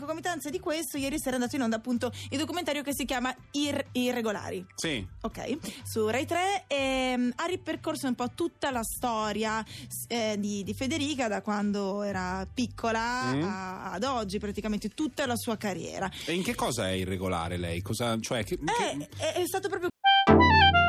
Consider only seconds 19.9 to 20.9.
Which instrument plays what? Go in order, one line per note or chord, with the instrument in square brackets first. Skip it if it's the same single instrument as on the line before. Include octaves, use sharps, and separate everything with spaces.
[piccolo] G5
[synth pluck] F2 D3 A3 E4 G4
[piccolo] B5
A5
G5
F5